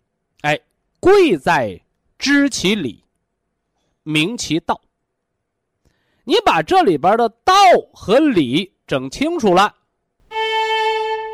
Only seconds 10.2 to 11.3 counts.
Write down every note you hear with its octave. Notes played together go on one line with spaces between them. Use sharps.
A4 A5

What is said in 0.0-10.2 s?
哎，贵在知其理，明其道。你把这里边的道和理。整清楚了，